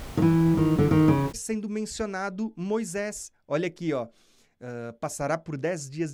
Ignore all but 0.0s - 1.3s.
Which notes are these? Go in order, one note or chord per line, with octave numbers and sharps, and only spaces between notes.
D#3
E3
D#3
D3
D#3
C#3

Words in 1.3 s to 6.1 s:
sendo mencionado Moisés. Olha aqui, ó. Uh, passará por dez dias